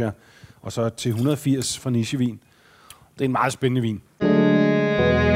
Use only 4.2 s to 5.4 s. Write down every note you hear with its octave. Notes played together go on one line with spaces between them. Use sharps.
D3 F#3 G#3 A3 D4
E2 B2 F#3 B3